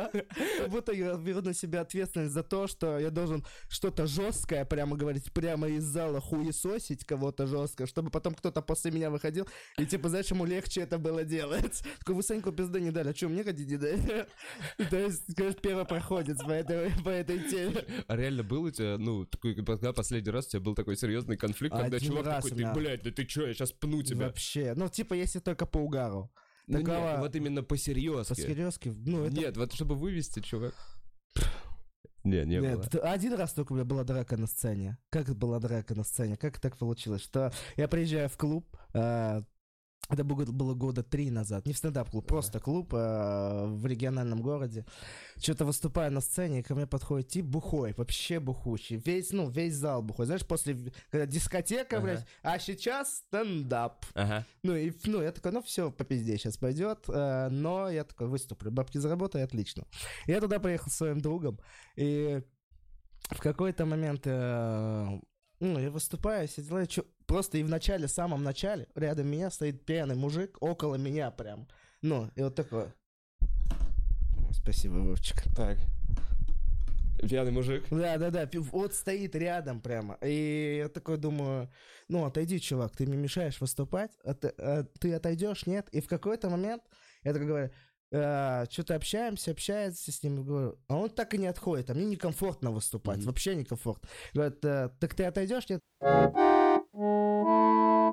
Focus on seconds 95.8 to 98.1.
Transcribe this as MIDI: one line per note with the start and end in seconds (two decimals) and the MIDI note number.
96.04 96.24 39
96.04 96.24 49
96.04 96.24 52
96.04 96.24 68
96.04 96.24 73
96.04 96.24 77
96.36 96.76 63
96.36 96.76 65
96.36 96.76 67
96.36 96.76 78
96.36 96.76 79
96.96 97.42 56
97.42 98.08 57
97.42 98.08 64